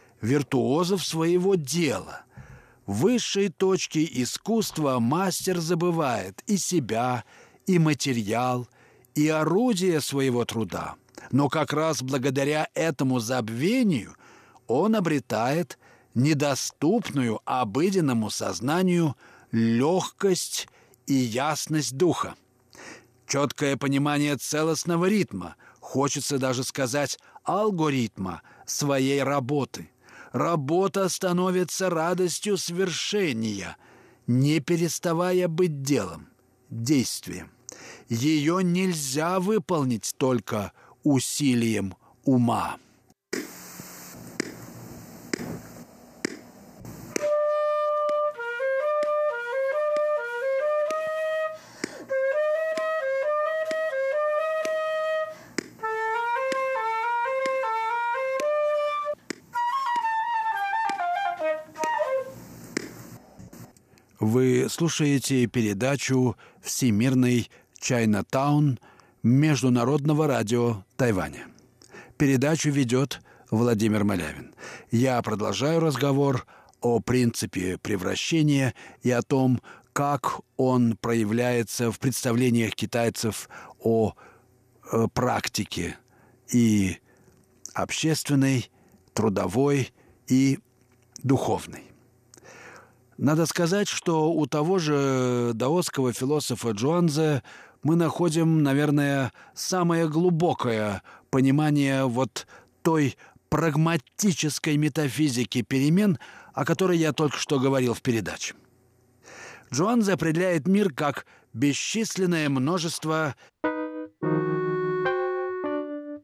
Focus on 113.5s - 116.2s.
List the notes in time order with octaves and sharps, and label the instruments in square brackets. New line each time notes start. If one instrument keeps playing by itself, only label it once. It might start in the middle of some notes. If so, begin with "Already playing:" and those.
[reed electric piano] D#4 B4
[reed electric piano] D#3 F3 D#4 [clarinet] F#4
[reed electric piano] C5 G5
D4 D5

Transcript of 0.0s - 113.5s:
виртуозов своего дела. В высшей точке искусства мастер забывает и себя, и материал, и орудие своего труда. Но как раз благодаря этому забвению он обретает недоступную обыденному сознанию легкость и ясность духа. Четкое понимание целостного ритма, хочется даже сказать алгоритма своей работы. Работа становится радостью свершения, не переставая быть делом, действием. Ее нельзя выполнить только усилием ума. Слушаете передачу «Всемирный Чайнатаун» Международного радио Тайваня. Передачу ведет Владимир Малявин. Я продолжаю разговор о принципе превращения и о том, как он проявляется в представлениях китайцев о э, практике и общественной, трудовой и духовной. Надо сказать, что у того же даосского философа Джуанзе мы находим, наверное, самое глубокое понимание вот той прагматической метафизики перемен, о которой я только что говорил в передаче. Джуанзе определяет мир как бесчисленное множество